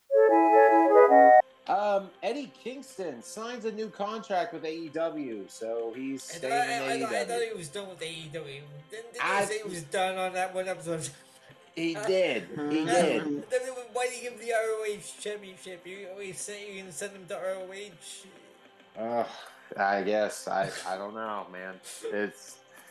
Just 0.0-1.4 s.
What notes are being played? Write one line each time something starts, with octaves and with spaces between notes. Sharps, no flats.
A4 C#5
E4 E5 G#5
A4 C#5
E4
C#5
G#4 B4 D#5
E5
C#4 D#5 F#5